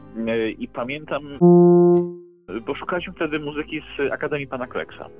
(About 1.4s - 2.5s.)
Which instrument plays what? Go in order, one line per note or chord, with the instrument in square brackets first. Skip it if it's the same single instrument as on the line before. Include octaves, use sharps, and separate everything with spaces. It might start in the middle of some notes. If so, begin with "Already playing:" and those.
Already playing: [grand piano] F3 F4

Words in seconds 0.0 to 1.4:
E, I pamiętam,